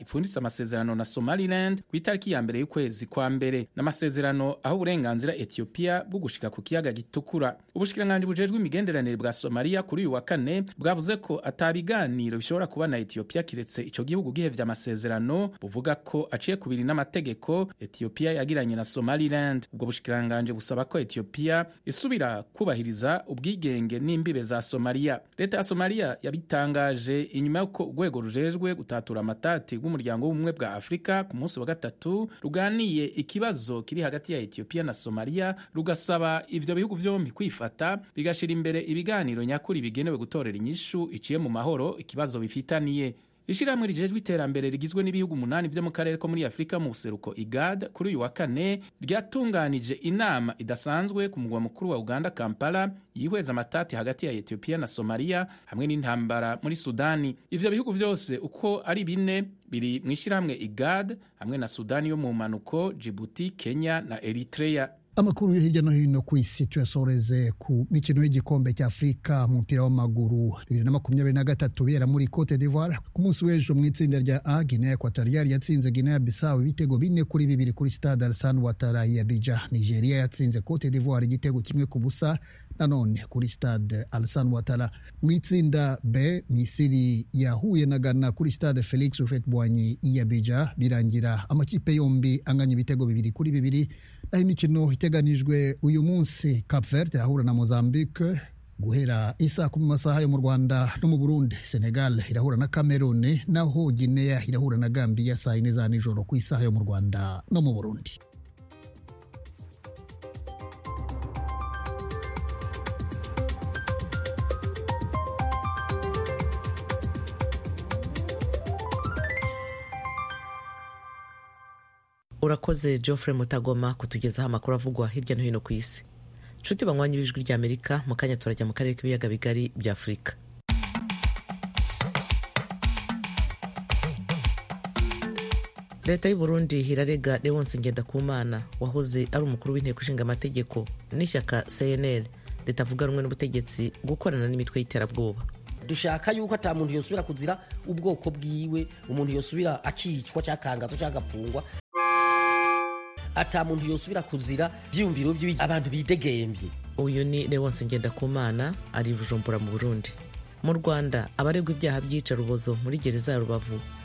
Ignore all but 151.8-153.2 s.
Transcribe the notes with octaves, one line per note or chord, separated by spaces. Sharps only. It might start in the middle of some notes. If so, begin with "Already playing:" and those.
F4 C5 G#5 C6 D6